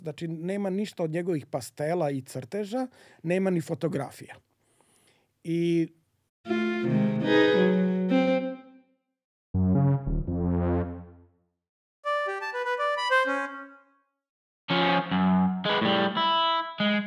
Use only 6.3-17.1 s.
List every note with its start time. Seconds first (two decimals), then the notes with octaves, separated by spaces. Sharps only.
6.47 A3 F4
6.87 C3 D#3 G#3
7.22 D#4 G#4 B4
7.58 F#3
8.10 C4
9.54 F#2
9.75 C#3
10.07 D#1
10.28 F2
12.05 D5
12.27 G4
12.41 A5
12.54 B4
12.65 B4
12.79 D5
12.97 B5
13.11 C5
13.27 C#4
14.70 F3 C#4
15.12 F#2
15.66 G#3 B4
15.81 A2 G3
16.17 E4
16.80 G#3